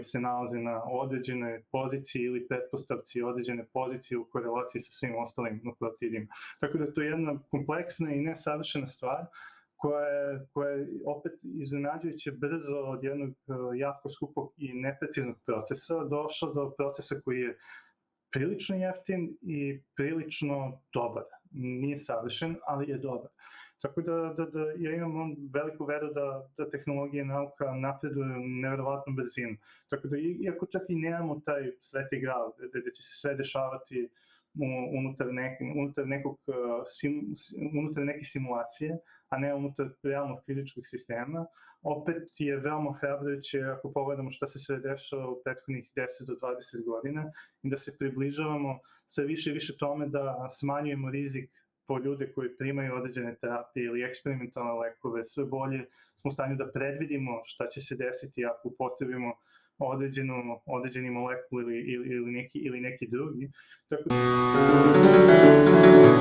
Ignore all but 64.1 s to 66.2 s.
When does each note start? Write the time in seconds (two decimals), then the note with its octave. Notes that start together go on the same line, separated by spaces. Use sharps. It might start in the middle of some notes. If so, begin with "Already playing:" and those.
Already playing: B2
64.54 C#3
64.69 D3
64.84 D3
64.94 F#3
65.03 G3
65.13 F#3
65.28 E3
65.43 D3
65.66 F#3
65.73 E3
65.83 F#3
65.93 D3
66.03 B2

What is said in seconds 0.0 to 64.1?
se nalazi na određenoj poziciji ili pretpostavci određene pozicije u korelaciji sa svim ostalim nukleotidima. Tako da to je jedna kompleksna i nesavršena stvar, koja je, koja je opet iznenađujuće brzo od jednog jako skupog i nepreciznog procesa došla do procesa koji je prilično jeftin i prilično dobar. Nije savršen, ali je dobar. Tako da, da, da ja imam veliku veru da, da tehnologija i nauka napreduju neverovatnu brzinu. Tako da, iako čak i nemamo taj sveti grad, gde, gde će se sve dešavati unutar, nek, unutar nekog sim, unutar neke simulacije, a ne unutar realnog fizičkog sistema, opet je veoma hrabrujuće ako pogledamo šta se sve dešava u prethodnih 10 do 20 godina i da se približavamo sve više i više tome da smanjujemo rizik po ljude koji primaju određene terapije ili eksperimentalne lekove, sve bolje smo u stanju da predvidimo šta će se desiti ako upotrebimo određenu, određeni molekul ili, ili, ili, neki, ili neki drugi. Tako